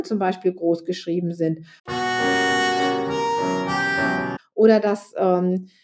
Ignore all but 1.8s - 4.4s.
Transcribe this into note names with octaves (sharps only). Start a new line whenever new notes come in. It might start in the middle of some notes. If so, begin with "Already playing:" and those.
B2 F#4
G3 A#3 C#4
B2
G3 A#3 C#4
E2 A#4
B2 F#3 C#4 E4
E2 G4
B2 F#3 C#4 E4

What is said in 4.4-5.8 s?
oder dass ähm,